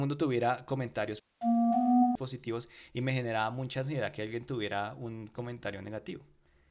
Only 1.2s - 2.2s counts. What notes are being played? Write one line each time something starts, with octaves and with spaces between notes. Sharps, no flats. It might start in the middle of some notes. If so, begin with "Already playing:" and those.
A#3
B3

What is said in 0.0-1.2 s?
mundo tuviera comentarios